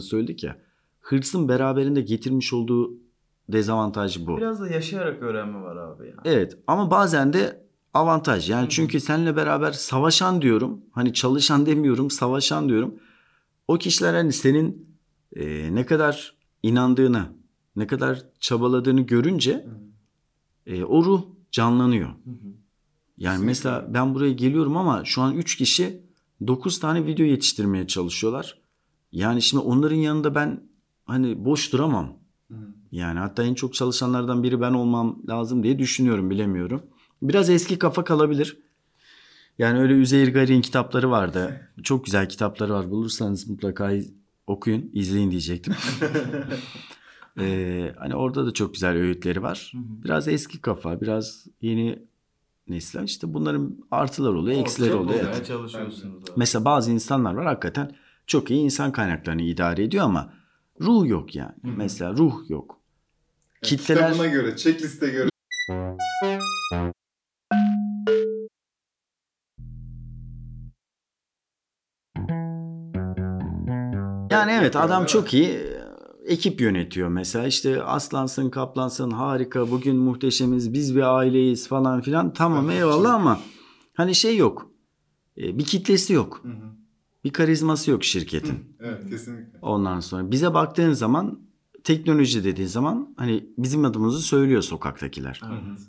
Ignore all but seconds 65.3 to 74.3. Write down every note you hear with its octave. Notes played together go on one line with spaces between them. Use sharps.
B6
F#2
F#5
G3
D#6
F2
G#3
A4
E1
F#1
E3
F#2
F#2
E1
B2
G2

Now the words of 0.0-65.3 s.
söyledik ya hırsın beraberinde getirmiş olduğu dezavantaj bu. Biraz da yaşayarak öğrenme var abi ya. Evet ama bazen de avantaj. Yani Hı hı. çünkü seninle beraber savaşan diyorum. Hani çalışan demiyorum, savaşan diyorum. O kişiler hani senin e, ne kadar inandığını, ne kadar çabaladığını görünce e, o ruh canlanıyor. Hı hı. Yani Kesinlikle. mesela ben buraya geliyorum ama şu an 3 kişi 9 tane video yetiştirmeye çalışıyorlar. Yani şimdi onların yanında ben hani boş duramam. Hı. Yani hatta en çok çalışanlardan biri ben olmam lazım diye düşünüyorum bilemiyorum. Biraz eski kafa kalabilir. Yani öyle Üzeyir Gari'nin kitapları vardı. Çok güzel kitapları var. Bulursanız mutlaka okuyun, izleyin diyecektim. Ee, hani orada da çok güzel öğütleri var. Biraz eski kafa, biraz yeni nesiller. İşte bunların artılar oluyor, çok oluyor. Evet. çalışıyorsunuz abi. Mesela bazı insanlar var hakikaten çok iyi insan kaynaklarını idare ediyor ama ruh yok yani. Hı hı. Mesela ruh yok. Yani Kitleler- Kitabına göre, checkliste göre.